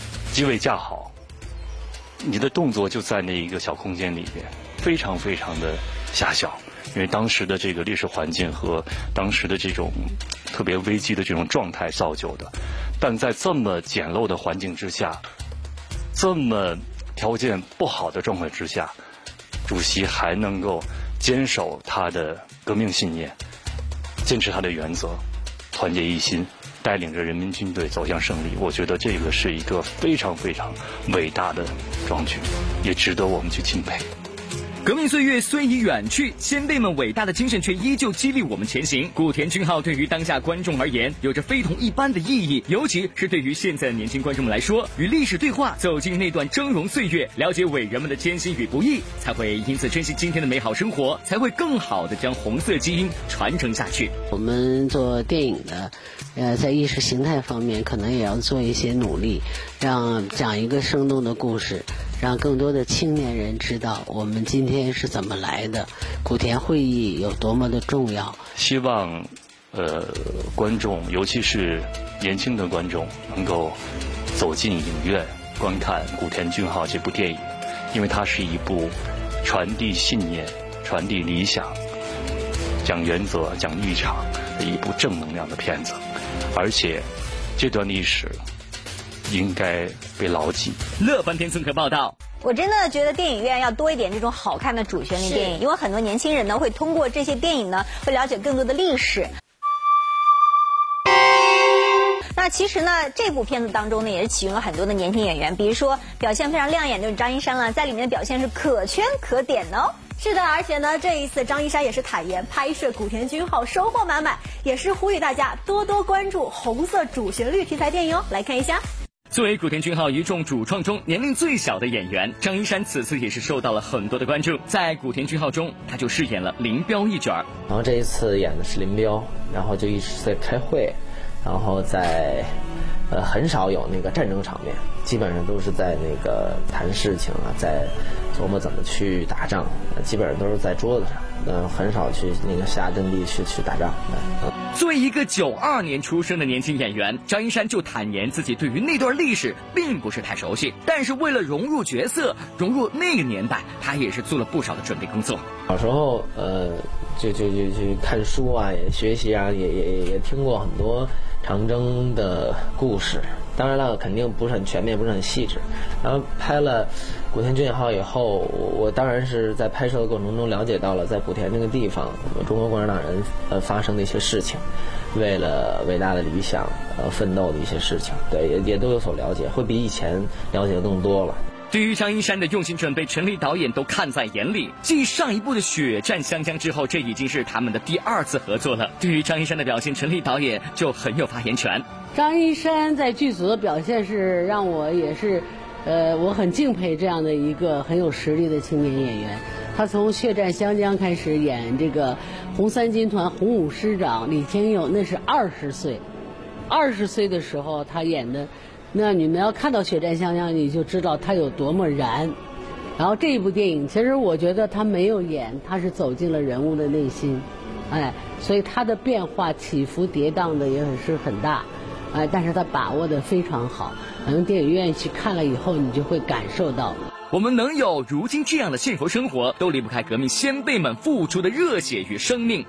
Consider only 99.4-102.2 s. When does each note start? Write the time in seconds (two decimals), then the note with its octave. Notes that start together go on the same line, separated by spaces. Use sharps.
99.63 D6
101.06 F#4 G4 C5 A#5